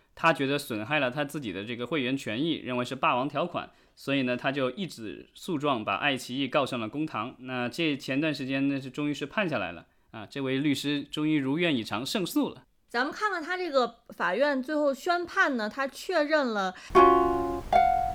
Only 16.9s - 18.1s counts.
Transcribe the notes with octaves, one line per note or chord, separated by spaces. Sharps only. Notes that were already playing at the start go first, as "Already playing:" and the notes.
C#4 D4 F4 F#4
F5 F#5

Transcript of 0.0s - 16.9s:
他觉得损害了他自己的这个会员权益，认为是霸王条款，所以呢，他就一纸诉状把爱奇艺告上了公堂。那这前段时间呢，是终于是判下来了啊，这位律师终于如愿以偿胜诉了。咱们看看他这个法院最后宣判呢，他确认了，